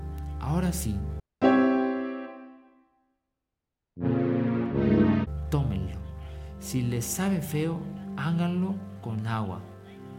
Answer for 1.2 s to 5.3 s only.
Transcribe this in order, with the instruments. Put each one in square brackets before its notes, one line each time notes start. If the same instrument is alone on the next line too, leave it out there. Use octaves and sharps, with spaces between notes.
[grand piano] C4 E4 G4 C#5
[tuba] F2 [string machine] A#2 C#3
[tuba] C#2 [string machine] G2 A3 D#4